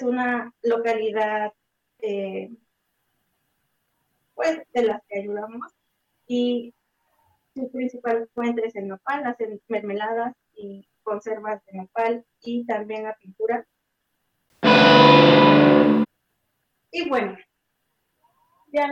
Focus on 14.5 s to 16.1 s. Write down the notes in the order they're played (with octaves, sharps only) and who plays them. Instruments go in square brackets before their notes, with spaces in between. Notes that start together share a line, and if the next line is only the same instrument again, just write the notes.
[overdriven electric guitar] D2 B4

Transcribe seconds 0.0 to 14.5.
una localidad eh, pues de las que ayudamos y su principal fuente es el nopal, hacen mermeladas y conservas de nopal y también la pintura.